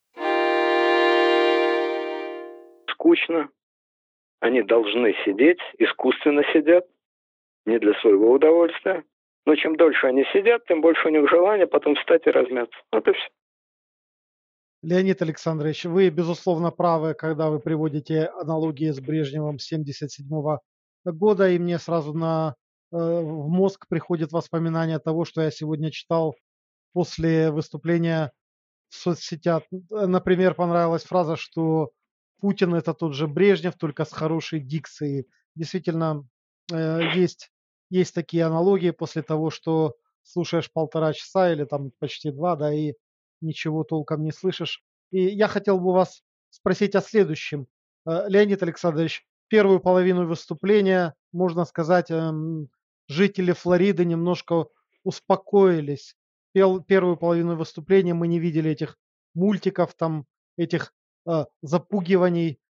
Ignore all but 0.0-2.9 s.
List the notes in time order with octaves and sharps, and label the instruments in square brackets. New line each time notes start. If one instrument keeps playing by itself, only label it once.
[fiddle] D#4 G4 [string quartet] F4 A#4